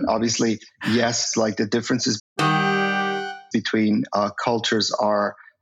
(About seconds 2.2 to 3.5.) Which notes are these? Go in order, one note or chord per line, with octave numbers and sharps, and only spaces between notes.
D#3 G3 G4 F#5 G5